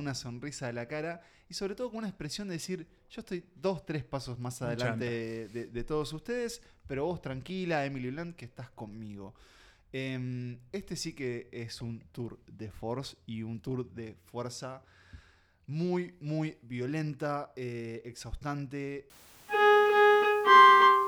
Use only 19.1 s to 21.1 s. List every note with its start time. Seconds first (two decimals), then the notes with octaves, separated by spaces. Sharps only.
19.52 G#4
19.91 G#4
20.46 G4 C6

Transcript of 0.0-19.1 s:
una sonrisa a la cara y sobre todo con una expresión de decir, yo estoy dos, tres pasos más adelante de, de- de todos ustedes, pero vos tranquila, Emily Blunt, que estás conmigo. Em, este sí que es un tour de force y un tour de fuerza muy, muy violenta, eh, exhaustante,